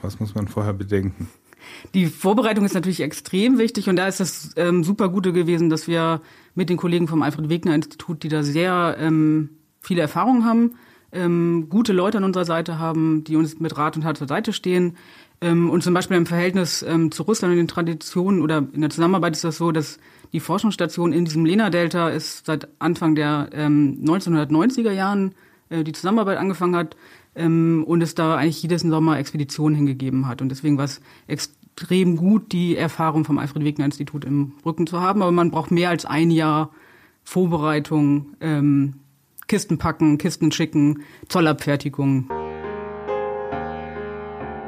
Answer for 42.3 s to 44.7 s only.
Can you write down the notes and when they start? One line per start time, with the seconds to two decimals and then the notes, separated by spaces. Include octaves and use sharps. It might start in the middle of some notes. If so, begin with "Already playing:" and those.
Already playing: D#2 G4 A#4
42.64 G#3
43.08 G#3 G#4 C5
43.52 D#2
43.96 G#3
44.40 D2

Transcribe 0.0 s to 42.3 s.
Was muss man vorher bedenken? Die Vorbereitung ist natürlich extrem wichtig und da ist das ähm, super Gute gewesen, dass wir mit den Kollegen vom Alfred Wegener Institut, die da sehr ähm, viele Erfahrungen haben, ähm, gute Leute an unserer Seite haben, die uns mit Rat und Tat zur Seite stehen. Ähm, und zum Beispiel im Verhältnis ähm, zu Russland und den Traditionen oder in der Zusammenarbeit ist das so, dass die Forschungsstation in diesem Lena-Delta ist seit Anfang der ähm, 1990er Jahren äh, die Zusammenarbeit angefangen hat ähm, und es da eigentlich jedes Sommer Expeditionen hingegeben hat. Und deswegen war es extrem gut, die Erfahrung vom Alfred Wegener Institut im Rücken zu haben. Aber man braucht mehr als ein Jahr Vorbereitung, ähm, Kisten packen, Kisten schicken, Zollabfertigung.